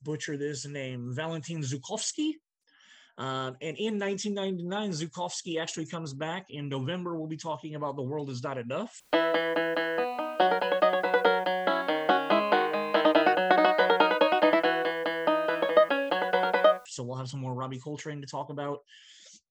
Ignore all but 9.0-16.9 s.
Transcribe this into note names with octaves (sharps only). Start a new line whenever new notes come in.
E3 E4
E3
E3
E3
B3
D#4
F#3 F#4
A#4
F#3 B4
C#5
F#3 D#5
C#5
F#3 B4
B4
F#3 A#4
F#3
C#4 E4
D#3
C#4 F#4
G#3 E4
D#3 F#4
G#3
D#3 E4
D#4
D#3 E4
F#4
F#3
F#4
D#4
F#4
F#3 B4
A#4
D#4 A#4
B4
D#4 C#5
F#4
E3 D#4
E4
E3 F#4
E3
E3
D#4
E3 B4
C#5
E3
D#5
C#4 C#5
F#3 C#5
B4
F#3 B4
A#4
F#3 B4
D#5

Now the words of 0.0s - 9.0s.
butcher this name, Valentin Zukovsky. Um, and in 1999, Zukovsky actually comes back. In November, we'll be talking about The World Is Not Enough.